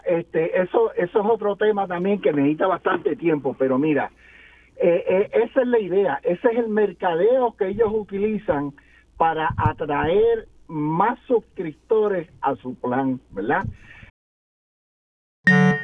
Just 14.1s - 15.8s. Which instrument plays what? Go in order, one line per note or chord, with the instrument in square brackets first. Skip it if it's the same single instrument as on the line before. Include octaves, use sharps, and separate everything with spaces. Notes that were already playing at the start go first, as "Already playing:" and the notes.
[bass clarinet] D3 [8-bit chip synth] F#3 [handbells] A#6